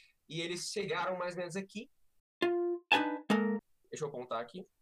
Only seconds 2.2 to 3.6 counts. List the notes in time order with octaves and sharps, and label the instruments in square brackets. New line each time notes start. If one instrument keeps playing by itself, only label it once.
[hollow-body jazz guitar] F4
D4 D#4 B4 G#5 A5
G#3 A#3 A4 A#4